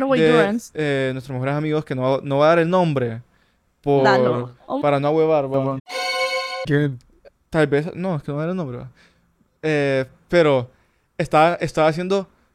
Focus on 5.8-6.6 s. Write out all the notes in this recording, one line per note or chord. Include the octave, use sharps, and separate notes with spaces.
C5 F#5 C#7